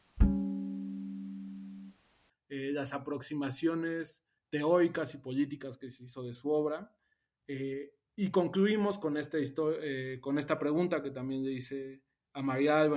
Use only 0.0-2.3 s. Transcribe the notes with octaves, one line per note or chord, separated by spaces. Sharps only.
G3 C#4